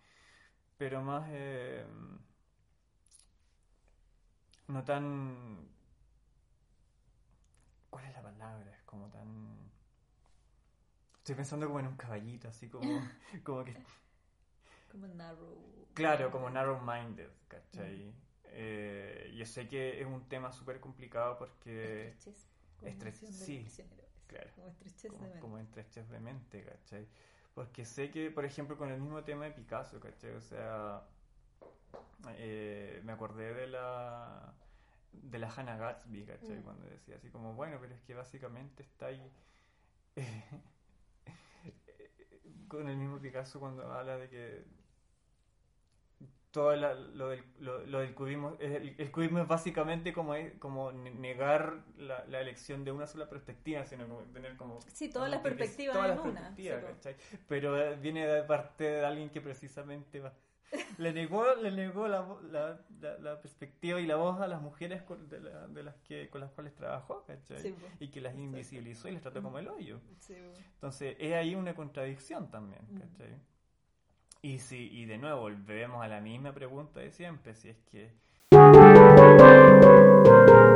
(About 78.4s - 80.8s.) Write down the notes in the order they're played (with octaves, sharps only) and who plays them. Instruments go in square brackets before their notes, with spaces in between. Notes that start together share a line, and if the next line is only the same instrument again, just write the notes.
[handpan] D3 F#4 G#4
G4 A4
G3
A4 B4
D3
B4 C#5
C4 C5 D5
G3
B4 C#5
G3
A#2 A#4 C5
G#4 A#4
A#2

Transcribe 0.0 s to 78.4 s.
pero más, eh, no tan, ¿cuál es la palabra? Es como tan... Estoy pensando como en un caballito, así como, como que Como narrow. Claro, como narrow-minded, ¿cachai? Eh, yo sé que es un tema súper complicado porque... Estrechez. como Estre- noción del sí, claro. Como estrechez de mente. como estrechez de mente, ¿cachai? Porque sé que, por ejemplo, con el mismo tema de Picasso, ¿cachai? O sea, eh, me acordé de la de la Hannah Gatsby, ¿cachai? Mm. Cuando decía así como, bueno, pero es que básicamente está ahí con el mismo Picasso cuando habla de que todo la- lo, del, lo, lo del cubismo, el, el cubismo es básicamente como, como ne- negar la, la elección de una sola perspectiva, sino como tener como... Sí, todas las perspectivas las una, sí. ¿cachai? Pero eh, viene de parte de alguien que precisamente va- le negó, le negó la, la, la, la perspectiva y la voz a las mujeres con, de, la- de las que, con las cuales trabajó, ¿cachai? Sí, po. y que las invisibilizó y las trató como el hoyo. Sí, bueno. Entonces, es ahí una contradicción también, Mm. ¿cachai? Y, si, y de nuevo, volvemos a la misma pregunta de siempre, si es que,